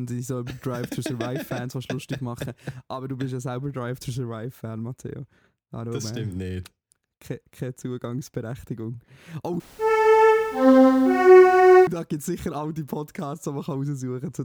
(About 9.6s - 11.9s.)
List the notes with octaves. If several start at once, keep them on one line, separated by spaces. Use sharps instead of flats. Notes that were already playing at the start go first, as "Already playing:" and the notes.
A4
C4
F#4